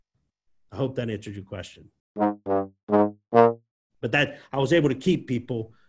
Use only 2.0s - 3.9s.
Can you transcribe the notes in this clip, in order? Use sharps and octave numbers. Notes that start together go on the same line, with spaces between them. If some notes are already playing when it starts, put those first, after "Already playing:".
G#2
G2
G#2
A#2